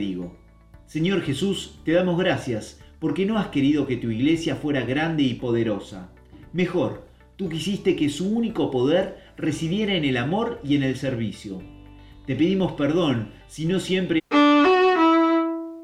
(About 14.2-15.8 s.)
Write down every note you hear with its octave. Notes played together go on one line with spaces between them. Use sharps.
D4
F#4
E4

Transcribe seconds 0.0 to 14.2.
digo, Señor Jesús, te damos gracias porque no has querido que tu iglesia fuera grande y poderosa. Mejor, tú quisiste que su único poder residiera en el amor y en el servicio. Te pedimos perdón si no siempre